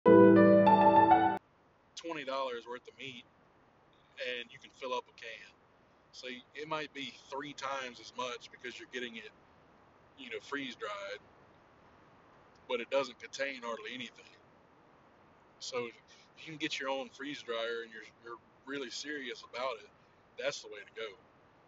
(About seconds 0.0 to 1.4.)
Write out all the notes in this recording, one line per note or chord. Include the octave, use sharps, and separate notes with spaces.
A2 E3 G3 B4
D5
A5
A5
A5
F#5